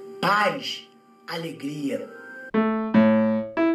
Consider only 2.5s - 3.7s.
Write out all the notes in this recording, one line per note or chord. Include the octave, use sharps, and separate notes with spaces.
A3
A2
E4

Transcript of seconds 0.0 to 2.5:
paz, alegria